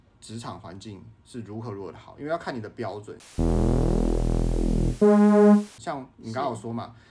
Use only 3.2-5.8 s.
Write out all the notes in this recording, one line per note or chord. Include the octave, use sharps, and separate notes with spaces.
E1
G#3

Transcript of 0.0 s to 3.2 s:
职场环境是如何如何的好，因为要看你的标准。